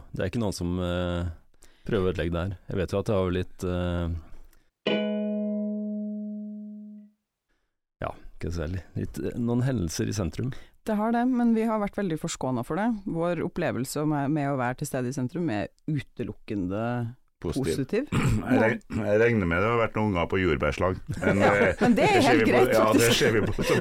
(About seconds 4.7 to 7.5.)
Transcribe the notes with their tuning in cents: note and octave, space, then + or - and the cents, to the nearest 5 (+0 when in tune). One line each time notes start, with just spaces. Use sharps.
G#3 +20 B4 +0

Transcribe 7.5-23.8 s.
Ja, ikke så veldig, litt, Noen hendelser i sentrum. Det har det, men vi har vært veldig forskåna for det. Vår opplevelse med, med å være til stede i sentrum er utelukkende Positiv. positiv. Jeg, regner med det har vært noen unger på jordbærslag. Men, Ja, eh, men det er helt på- greit, Ja, det ser vi på som